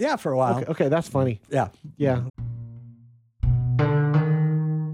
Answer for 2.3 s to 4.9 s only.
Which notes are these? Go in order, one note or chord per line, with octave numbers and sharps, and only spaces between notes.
A#2
B2
D3
D#3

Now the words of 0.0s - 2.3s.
Yeah, for a while. Okay, okay, that's funny. Yeah. Yeah.